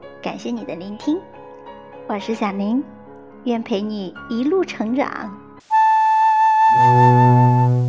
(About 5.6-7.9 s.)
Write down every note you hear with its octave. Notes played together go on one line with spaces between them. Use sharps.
A5
B2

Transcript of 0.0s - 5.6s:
感谢你的聆听，我是小宁，愿陪你一路成长，